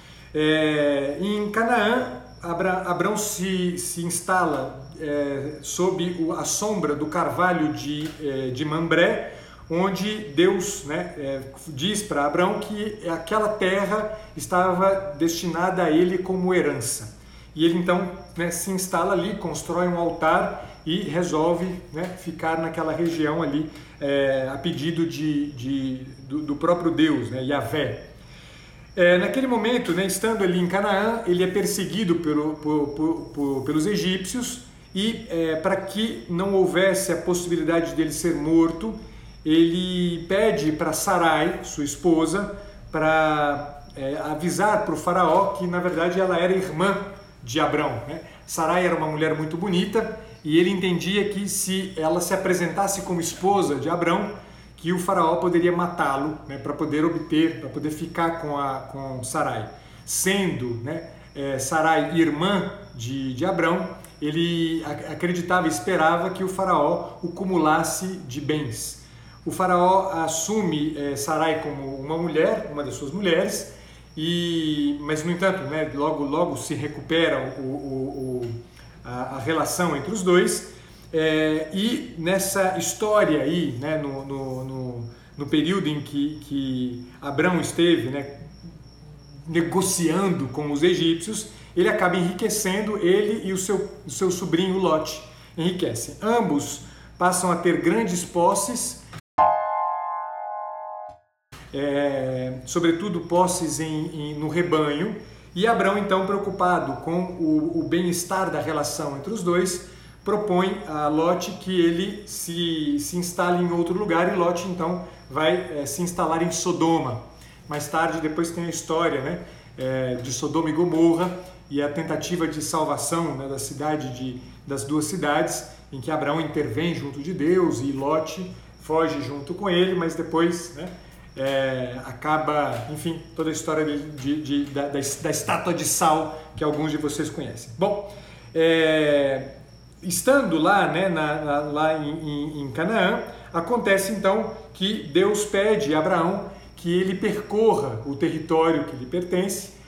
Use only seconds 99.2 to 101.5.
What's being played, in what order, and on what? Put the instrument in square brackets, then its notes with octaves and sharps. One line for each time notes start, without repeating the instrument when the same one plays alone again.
[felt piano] D#5 F5 F#5 G#5 A5 C6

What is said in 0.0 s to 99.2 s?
É, em Canaã, Abraão se, se instala é, sob a sombra do carvalho de, é, de Mambré, onde Deus né, é, diz para Abraão que aquela terra estava destinada a ele como herança. E ele então né, se instala ali, constrói um altar e resolve né, ficar naquela região ali é, a pedido de, de do, do, próprio Deus, né, Yahvé. É, naquele momento, né, estando ali em Canaã, ele é perseguido pelo, por, por, pelos egípcios e é, para que não houvesse a possibilidade dele ser morto, ele pede para Sarai, sua esposa, para é, avisar para o faraó que na verdade ela era irmã de Abrão. Né? Sarai era uma mulher muito bonita e ele entendia que se ela se apresentasse como esposa de Abrão, que o faraó poderia matá-lo né, para poder obter, para poder ficar com, a, com Sarai. Sendo né, é, Sarai irmã de, de Abrão, ele acreditava e esperava que o faraó o cumulasse de bens. O faraó assume é, Sarai como uma mulher, uma das suas mulheres, e, mas no entanto, né, logo, logo se recupera o, o, o a, a relação entre os dois é, e nessa história aí, né, no, no, no, no, período em que, que Abraão esteve né, negociando com os egípcios, ele acaba enriquecendo, ele e o seu, o seu sobrinho Lot enriquecem. Ambos passam a ter grandes posses,